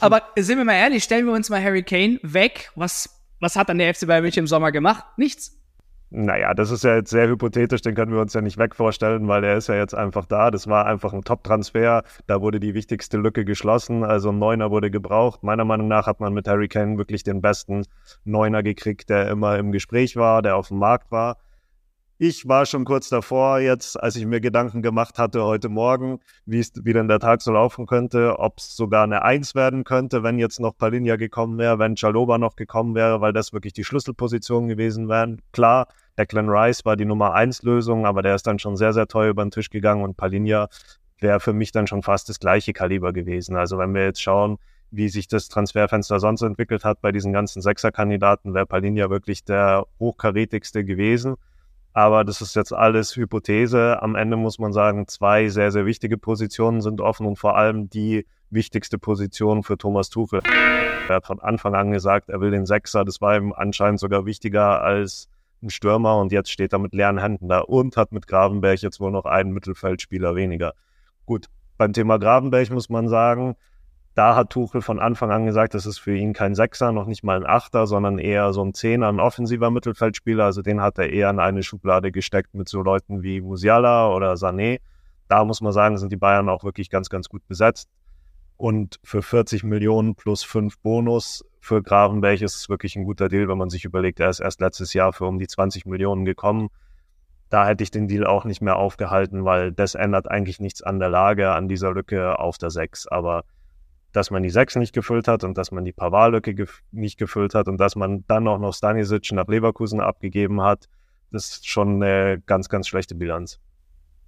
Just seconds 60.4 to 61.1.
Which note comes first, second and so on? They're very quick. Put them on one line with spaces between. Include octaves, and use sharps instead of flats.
F4 B3 D#4 A#4 E5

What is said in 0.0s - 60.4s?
Aber sind wir mal ehrlich, stellen wir uns mal Harry Kane weg. Was, was hat dann der FC Bayern München im Sommer gemacht? Nichts. Naja, das ist ja jetzt sehr hypothetisch, den können wir uns ja nicht weg vorstellen, weil der ist ja jetzt einfach da. Das war einfach ein Top-Transfer. Da wurde die wichtigste Lücke geschlossen. Also ein Neuner wurde gebraucht. Meiner Meinung nach hat man mit Harry Kane wirklich den besten Neuner gekriegt, der immer im Gespräch war, der auf dem Markt war. Ich war schon kurz davor, jetzt, als ich mir Gedanken gemacht hatte heute Morgen, wie es, wie denn der Tag so laufen könnte, ob es sogar eine Eins werden könnte, wenn jetzt noch Palinja gekommen wäre, wenn Chaloba noch gekommen wäre, weil das wirklich die Schlüsselposition gewesen wären. Klar, Declan Rice war die Nummer eins Lösung, aber der ist dann schon sehr, sehr teuer über den Tisch gegangen und Palinja wäre für mich dann schon fast das gleiche Kaliber gewesen. Also wenn wir jetzt schauen, wie sich das Transferfenster sonst entwickelt hat bei diesen ganzen Sechserkandidaten, wäre Palinja wirklich der hochkarätigste gewesen. Aber das ist jetzt alles Hypothese. Am Ende muss man sagen, zwei sehr, sehr wichtige Positionen sind offen und vor allem die wichtigste Position für Thomas Tuchel.